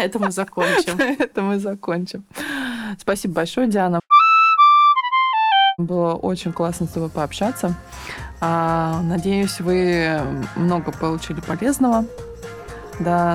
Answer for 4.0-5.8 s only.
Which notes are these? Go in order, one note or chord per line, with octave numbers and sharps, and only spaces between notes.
D6
E6
D6
C6
B5
C6
A5
G5